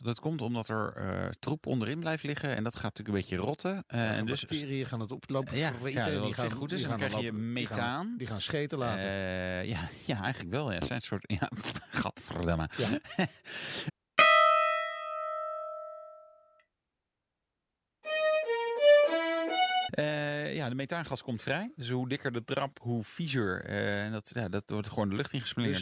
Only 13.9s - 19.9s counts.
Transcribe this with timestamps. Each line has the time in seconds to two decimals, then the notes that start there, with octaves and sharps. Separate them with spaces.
14.19 D#5 E5
18.08 D#5
18.46 A#4
18.79 D5
19.09 E4
19.51 F#5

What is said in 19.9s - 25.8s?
Ja, de methaangas komt vrij. Dus hoe dikker de trap, hoe viezer. En dat, ja, dat wordt gewoon de lucht ingeslingerd.